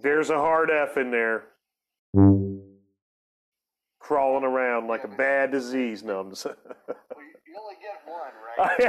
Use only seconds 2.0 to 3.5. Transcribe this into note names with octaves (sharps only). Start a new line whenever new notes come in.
G2